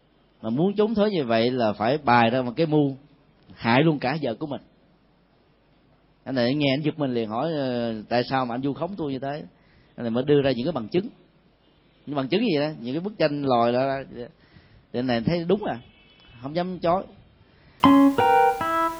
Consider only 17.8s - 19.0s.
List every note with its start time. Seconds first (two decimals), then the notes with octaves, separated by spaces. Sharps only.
17.84 C#4 C6
18.18 A#4 B4 G5 A#5
18.61 E4